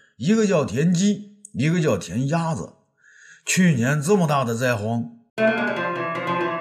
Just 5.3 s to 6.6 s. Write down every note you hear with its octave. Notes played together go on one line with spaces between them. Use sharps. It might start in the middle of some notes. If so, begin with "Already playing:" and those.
A3
A#3
G#3
G3
F3
E3
F3
F3
E3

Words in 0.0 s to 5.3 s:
一个叫田鸡，一个叫田鸭子。去年这么大的灾荒。